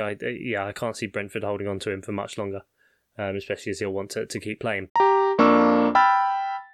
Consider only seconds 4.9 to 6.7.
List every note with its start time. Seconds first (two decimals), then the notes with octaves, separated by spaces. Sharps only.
4.96 G4 A#5
5.38 F2 A#3 D4 C#6 E6
5.95 G5 B5 E6 F6 A6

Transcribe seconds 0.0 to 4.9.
I yeah, I can't see Brentford holding on to him for much longer, um, especially as he'll want to, to keep playing.